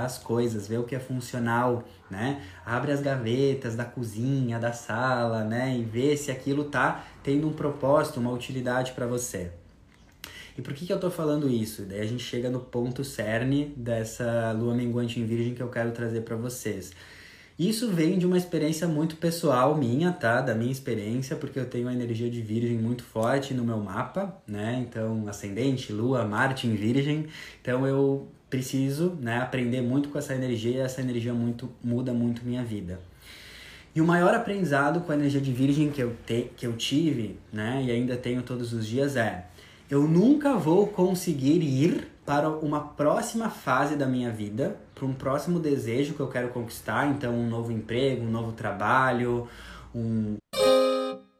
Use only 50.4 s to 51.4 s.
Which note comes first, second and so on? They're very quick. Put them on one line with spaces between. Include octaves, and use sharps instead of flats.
D5 C5 G#4 D#5 C4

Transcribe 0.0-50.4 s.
as coisas, ver o que é funcional, né? Abre as gavetas da cozinha, da sala, né? E vê se aquilo tá tendo um propósito, uma utilidade para você. E por que, que eu tô falando isso? Daí a gente chega no ponto cerne dessa lua minguante em virgem que eu quero trazer para vocês. Isso vem de uma experiência muito pessoal minha, tá? Da minha experiência, porque eu tenho a energia de virgem muito forte no meu mapa, né? Então, ascendente, lua, Marte em virgem. Então, eu preciso, né, aprender muito com essa energia e essa energia muito muda muito minha vida. E o maior aprendizado com a energia de virgem que eu, te, que eu tive, né, e ainda tenho todos os dias é eu nunca vou conseguir ir para uma próxima fase da minha vida, para um próximo desejo que eu quero conquistar, então um novo emprego, um novo trabalho, um,